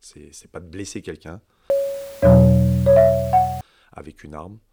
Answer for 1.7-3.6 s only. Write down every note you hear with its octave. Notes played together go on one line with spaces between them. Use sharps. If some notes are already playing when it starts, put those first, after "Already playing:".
Already playing: C#5
E2 B2 F#3 C#5
C#5
E5
F#5